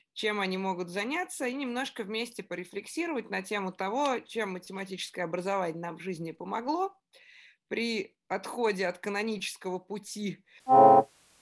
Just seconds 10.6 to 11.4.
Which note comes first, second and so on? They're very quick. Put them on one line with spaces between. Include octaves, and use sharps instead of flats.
C4 C#3 A2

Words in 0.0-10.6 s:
чем они могут заняться, и немножко вместе порефлексировать на тему того, чем математическое образование нам в жизни помогло при отходе от канонического пути